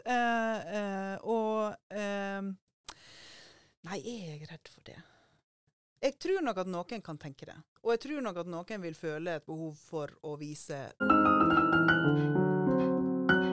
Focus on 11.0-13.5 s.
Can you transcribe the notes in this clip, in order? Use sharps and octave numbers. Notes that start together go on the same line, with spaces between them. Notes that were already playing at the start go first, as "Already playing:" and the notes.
Already playing: G#3 C4 F6
D#4 E6
D#6
E3 E6
F6
E6
E3 F6
F#6
D3
F#3
C4
C4
F#3 F#6